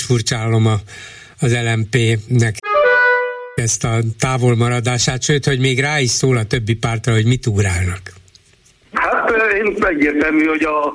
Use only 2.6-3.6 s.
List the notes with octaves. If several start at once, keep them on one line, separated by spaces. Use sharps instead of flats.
G#4
D5
B4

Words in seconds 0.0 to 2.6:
furcsálom a, az LMP-nek